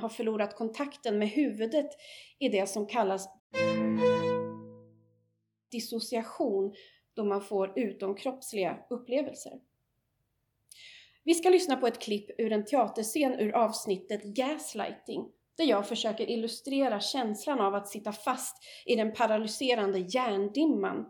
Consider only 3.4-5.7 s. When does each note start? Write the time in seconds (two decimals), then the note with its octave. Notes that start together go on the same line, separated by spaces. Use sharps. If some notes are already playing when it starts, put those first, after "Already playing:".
3.54 A2 E3 C5
3.99 B4